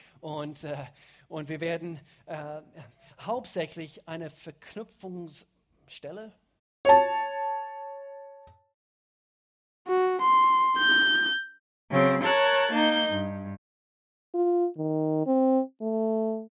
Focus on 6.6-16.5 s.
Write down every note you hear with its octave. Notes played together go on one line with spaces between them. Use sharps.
C#5 A5
F#4
C6
G6
C#3 F#3 C4
A#4 C#5 A5 F#6 G#6
A#3 D#4 G6
G2
F4
D#3
C4
A3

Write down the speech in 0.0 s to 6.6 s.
und, äh, und wir werden äh, hauptsächlich eine Verknüpfungsstelle,